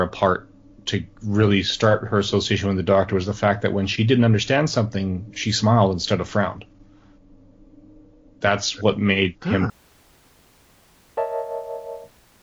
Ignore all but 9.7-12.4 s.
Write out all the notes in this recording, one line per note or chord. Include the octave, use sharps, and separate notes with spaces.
A#4 C#5 D#5 E5 A5